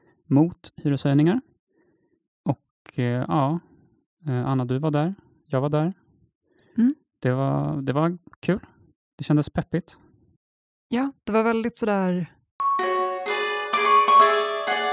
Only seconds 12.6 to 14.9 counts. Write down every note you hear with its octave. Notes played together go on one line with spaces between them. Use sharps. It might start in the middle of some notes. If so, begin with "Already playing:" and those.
Already playing: C#6
F#4 C#5
G#4 B4 D5
G#4 B4 D5 D6
C#6
C#6
G#4 D5 E5
G#4 D5 F#5